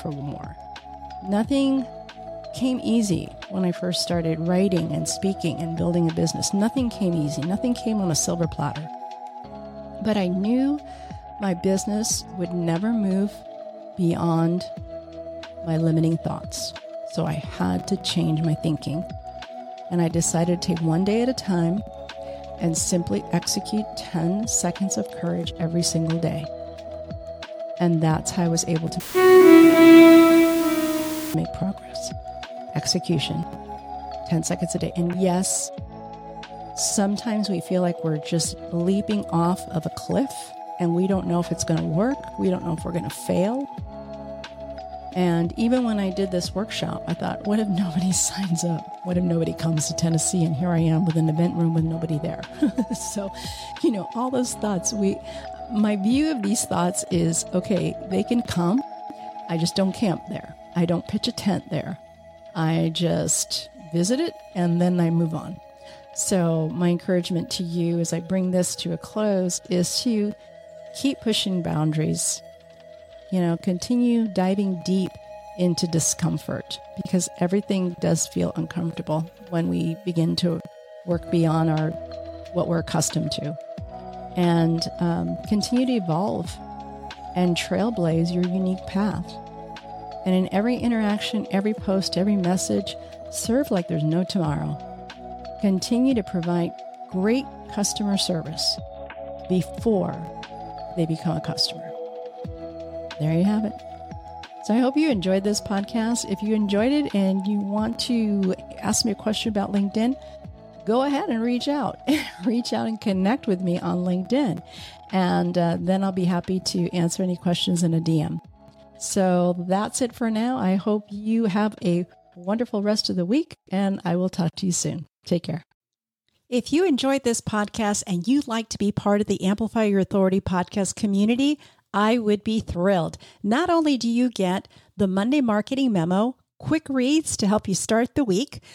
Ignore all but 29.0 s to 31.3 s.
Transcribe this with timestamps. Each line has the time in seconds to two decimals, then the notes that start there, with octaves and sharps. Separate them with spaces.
29.15 F#4
29.45 E4
29.73 E4
30.61 D#4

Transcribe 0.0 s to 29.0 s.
for more. Nothing came easy when I first started writing and speaking and building a business. Nothing came easy, nothing came on a silver platter. But I knew my business would never move beyond my limiting thoughts. So I had to change my thinking. And I decided to take one day at a time and simply execute 10 seconds of courage every single day. And that's how I was able to